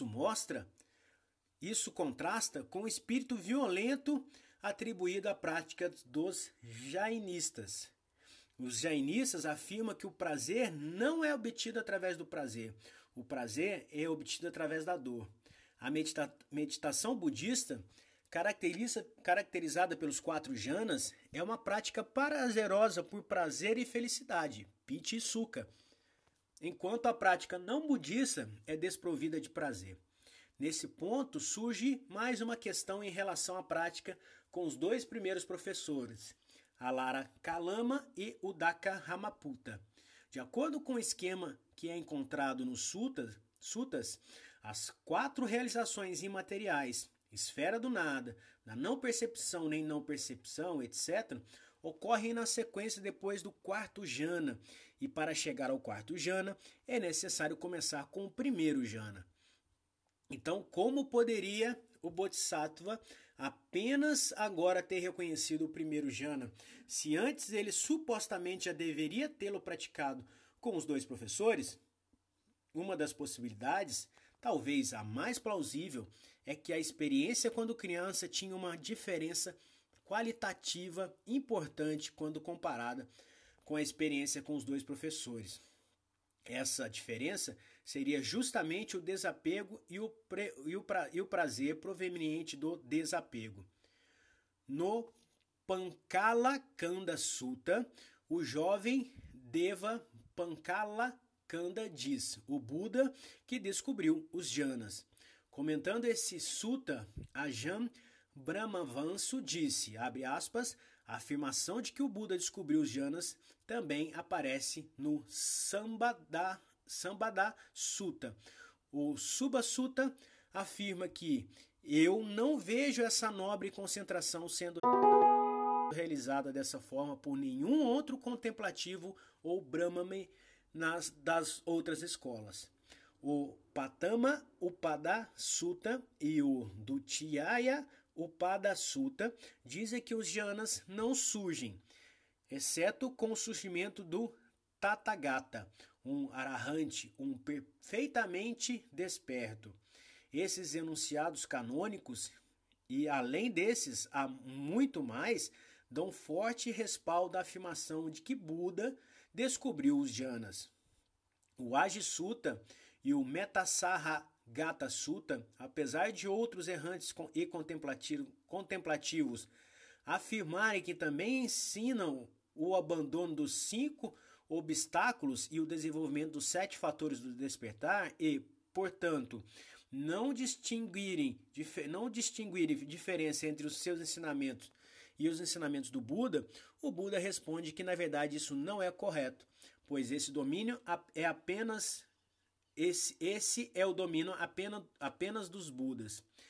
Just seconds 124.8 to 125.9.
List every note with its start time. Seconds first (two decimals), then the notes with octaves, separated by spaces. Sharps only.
124.83 B3
124.93 G4
125.02 G#4
125.12 B4
125.22 G#4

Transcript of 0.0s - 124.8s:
mostra, isso contrasta com o espírito violento atribuído à prática dos jainistas. Os jainistas afirmam que o prazer não é obtido através do prazer. O prazer é obtido através da dor. A medita meditação budista, caracteriza caracterizada pelos quatro janas, é uma prática prazerosa por prazer e felicidade, piti e sukha, enquanto a prática não budista é desprovida de prazer. Nesse ponto surge mais uma questão em relação à prática com os dois primeiros professores, a Lara Kalama e o Daka Ramaputa. De acordo com o esquema que é encontrado nos sutas, sutas, as quatro realizações imateriais, esfera do nada, da não percepção nem não percepção, etc., ocorrem na sequência depois do quarto jana, e para chegar ao quarto jana é necessário começar com o primeiro jana. Então, como poderia o Bodhisattva apenas agora ter reconhecido o primeiro jhana, se antes ele supostamente já deveria tê-lo praticado com os dois professores? Uma das possibilidades, talvez a mais plausível, é que a experiência quando criança tinha uma diferença qualitativa importante quando comparada com a experiência com os dois professores. Essa diferença seria justamente o desapego e o, pre, e o, pra, e o prazer proveniente do desapego. No Pankala Kanda Sutta, o jovem Deva Pankala Kanda diz: o Buda que descobriu os jhanas. Comentando esse sutta, Ajahn Brahmavanso disse, abre aspas, a afirmação de que o Buda descobriu os jhanas também aparece no Sambada, Sambada Sutta. O Subha Sutta afirma que eu não vejo essa nobre concentração sendo